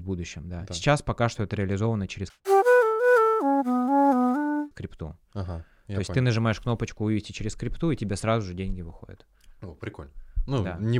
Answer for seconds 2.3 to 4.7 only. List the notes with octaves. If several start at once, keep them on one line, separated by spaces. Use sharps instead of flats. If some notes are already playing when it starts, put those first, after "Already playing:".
G4
B4
A4
B4
A4
C#4
B3
C#4
B3
D4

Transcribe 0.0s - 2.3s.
будущем, да. Да. Сейчас пока что это реализовано через